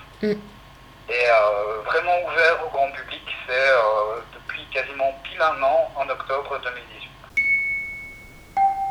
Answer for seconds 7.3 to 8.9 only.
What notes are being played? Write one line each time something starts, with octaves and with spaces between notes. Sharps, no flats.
C#7
G5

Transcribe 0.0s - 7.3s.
Mm. Et euh, vraiment ouvert au grand public, c'est euh, depuis quasiment pile un an, en octobre 2018.